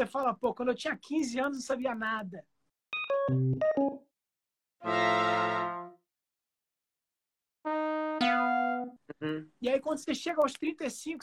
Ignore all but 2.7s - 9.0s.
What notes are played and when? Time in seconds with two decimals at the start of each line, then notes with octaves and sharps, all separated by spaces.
2.93 D#6
3.10 C#5
3.29 C3
3.61 D#5
3.77 C#4
4.86 A2 F3 F4 E5 F5 A#5
7.66 D#4
8.21 B3 F5